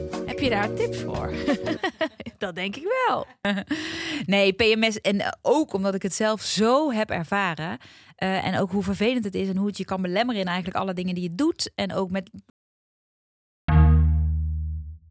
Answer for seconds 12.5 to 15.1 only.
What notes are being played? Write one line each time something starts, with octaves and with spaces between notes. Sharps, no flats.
D#2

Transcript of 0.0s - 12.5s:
Heb je daar tips voor? dat denk ik wel. Nee, PMS. En ook omdat ik het zelf zo heb ervaren. Eh, en ook hoe vervelend het is en hoe het je kan belemmeren in eigenlijk alle dingen die je doet. En ook met